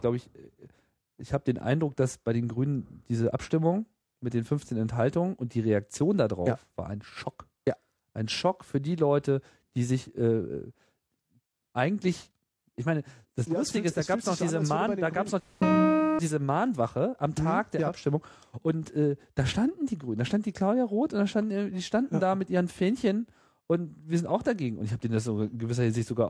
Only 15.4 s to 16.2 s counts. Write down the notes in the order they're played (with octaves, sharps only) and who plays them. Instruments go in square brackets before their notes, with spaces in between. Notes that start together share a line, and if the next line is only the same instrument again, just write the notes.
[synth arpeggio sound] F#3 [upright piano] D#4